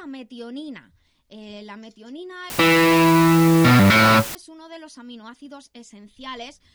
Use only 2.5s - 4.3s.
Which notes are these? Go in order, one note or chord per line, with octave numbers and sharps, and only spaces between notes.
E3
B2
G2
A2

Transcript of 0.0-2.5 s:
metionina. Eh, la metionina